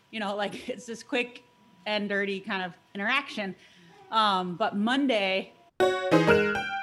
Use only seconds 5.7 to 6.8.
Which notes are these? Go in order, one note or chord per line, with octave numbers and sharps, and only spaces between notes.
F#4 C#5
E3 D#4 G#4 C5
G#3 A#4 F6 F#6 E7
G5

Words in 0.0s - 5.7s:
You know, like it's this quick and dirty kind of interaction. Um, but Monday,